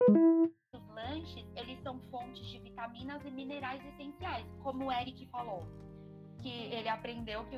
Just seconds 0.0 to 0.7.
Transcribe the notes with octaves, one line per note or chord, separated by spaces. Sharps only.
B4
G#3
E4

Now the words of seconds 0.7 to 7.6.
os lanches, eles são fontes de vitaminas e minerais essenciais, como o Eric falou, que ele aprendeu que